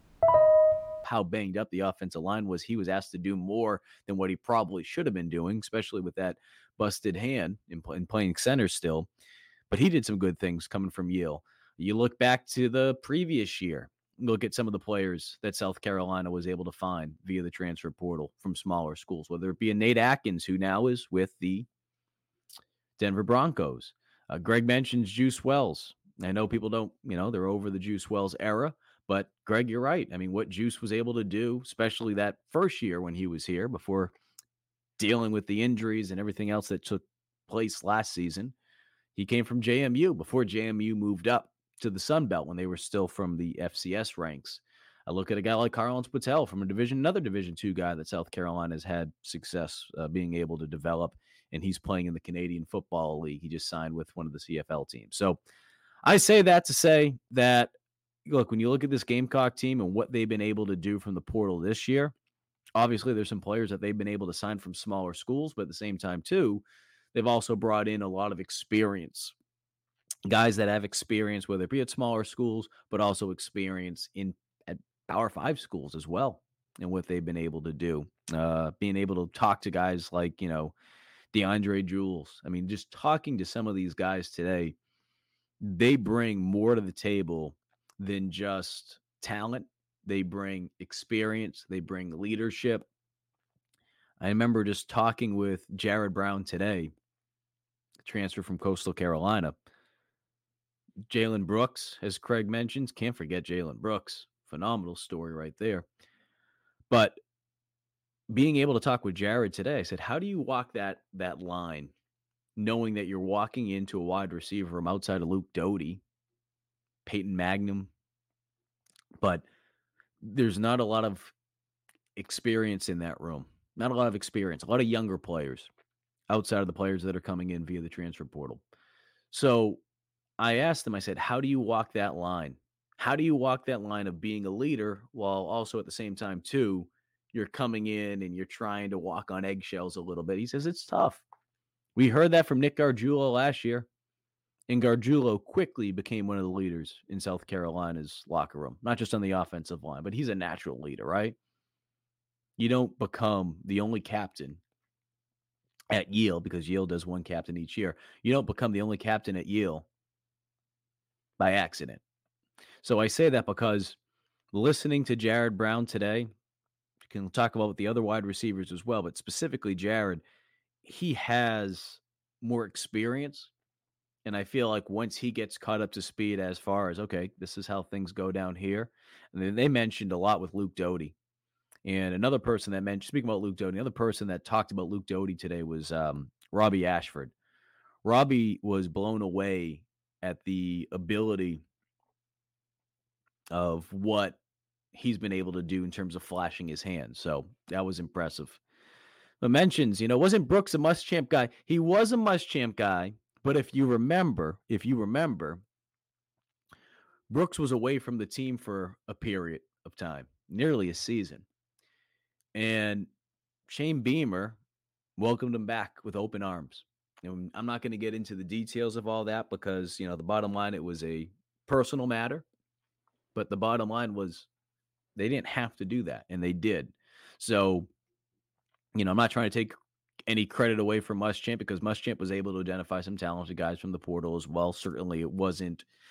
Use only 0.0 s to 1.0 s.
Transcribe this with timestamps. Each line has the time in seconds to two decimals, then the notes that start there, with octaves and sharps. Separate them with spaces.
0.23 E5
0.28 B5
0.34 D#5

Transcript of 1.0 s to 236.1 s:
how banged up the offensive line was. He was asked to do more than what he probably should have been doing, especially with that busted hand in, in playing center still. But he did some good things coming from Yale. You look back to the previous year, look at some of the players that South Carolina was able to find via the transfer portal from smaller schools, whether it be a Nate Adkins, who now is with the Denver Broncos. Uh, Greg mentions Juice Wells. I know people don't, you know, they're over the Juice Wells era, but Greg, you're right. I mean, what Juice was able to do, especially that first year when he was here before dealing with the injuries and everything else that took place last season, he came from JMU before JMU moved up to the Sun Belt when they were still from the FCS ranks. I look at a guy like Carlins Platel from a division, another Division two guy that South Carolina has had success uh, being able to develop, and he's playing in the Canadian Football League. He just signed with one of the CFL teams. So I say that to say that look, when you look at this Gamecock team and what they've been able to do from the portal this year, obviously there's some players that they've been able to sign from smaller schools, but at the same time too, they've also brought in a lot of experience guys that have experience, whether it be at smaller schools, but also experience in at Power Five schools as well, and what they've been able to do. Uh, being able to talk to guys like you know DeAndre Jules. I mean, just talking to some of these guys today, they bring more to the table than just talent. They bring experience. They bring leadership. I remember just talking with Jared Brown today, transfer from Coastal Carolina Jalen Brooks, as Craig mentions, can't forget Jalen Brooks. Phenomenal story right there. But being able to talk with Jared today, I said, how do you walk that that line, knowing that you're walking into a wide receiver from outside of Luke Doty, Peyton Magnum, but there's not a lot of experience in that room. Not a lot of experience. A lot of younger players outside of the players that are coming in via the transfer portal. So I asked him, I said, how do you walk that line? How do you walk that line of being a leader while also at the same time, too, you're coming in and you're trying to walk on eggshells a little bit? He says, it's tough. We heard that from Nick Gargiulo last year. And Gargiulo quickly became one of the leaders in South Carolina's locker room, not just on the offensive line, but he's a natural leader, right? You don't become the only captain at Yale because Yale does one captain each year. You don't become the only captain at Yale by accident. So I say that because listening to Jared Brown today, you can talk about the other wide receivers as well, but specifically Jared, he has more experience. And I feel like once he gets caught up to speed as far as, okay, this is how things go down here. And then they mentioned a lot with Luke Doty. And another person that mentioned, speaking about Luke Doty, another person that talked about Luke Doty today was um, Robbie Ashford. Robbie was blown away at the ability of what he's been able to do in terms of flashing his hands. So that was impressive. Mentions, you know, wasn't Brooks a Muschamp guy? He was a Muschamp guy, but if you remember, if you remember, Brooks was away from the team for a period of time, nearly a season. And Shane Beamer welcomed him back with open arms. And I'm not going to get into the details of all that because, you know, the bottom line, it was a personal matter. But the bottom line was they didn't have to do that, and they did. So, you know, I'm not trying to take any credit away from Muschamp because Muschamp was able to identify some talented guys from the portal as well. Certainly, it wasn't